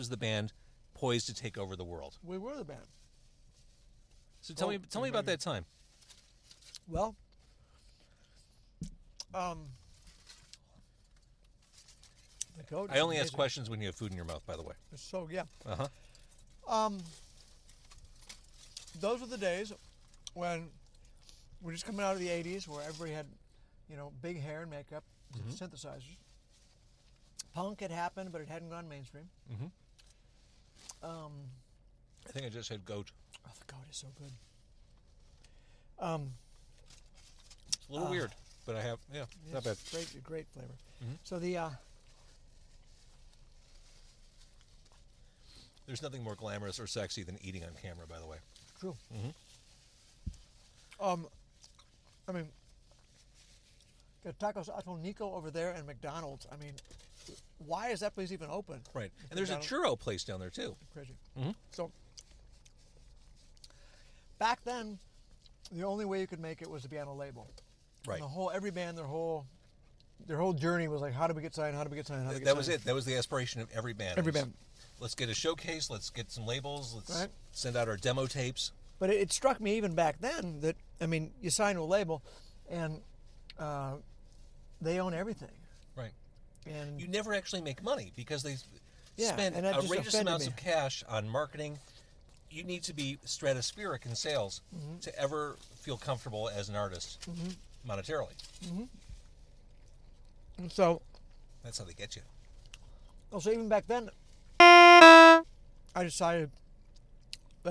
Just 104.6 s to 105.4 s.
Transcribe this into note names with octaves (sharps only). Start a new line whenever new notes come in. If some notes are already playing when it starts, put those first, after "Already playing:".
Already playing: F4
E4